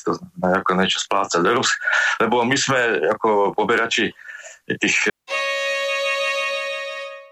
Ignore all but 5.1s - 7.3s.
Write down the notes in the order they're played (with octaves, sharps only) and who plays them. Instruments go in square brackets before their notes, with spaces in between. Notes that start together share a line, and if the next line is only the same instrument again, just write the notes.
[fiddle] C#5 D#5